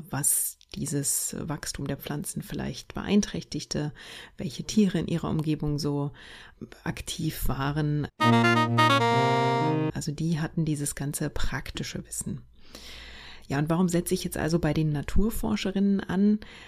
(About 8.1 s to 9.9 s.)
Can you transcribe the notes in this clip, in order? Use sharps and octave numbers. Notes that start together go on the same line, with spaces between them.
A#2 D#4
A#3
F4
D#4
A#2
D#4
C#4
A#3
C3
D#3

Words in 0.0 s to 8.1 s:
was dieses Wachstum der Pflanzen vielleicht beeinträchtigte, welche Tiere in ihrer Umgebung so aktiv waren.